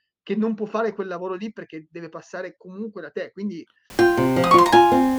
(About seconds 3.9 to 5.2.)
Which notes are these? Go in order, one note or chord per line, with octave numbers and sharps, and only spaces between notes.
F4 G5
C3
F3
D#6
C#6
F4 C6
A#5
F4 G#5
C4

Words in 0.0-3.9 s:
che non può fare quel lavoro lì perché deve passare comunque da te, quindi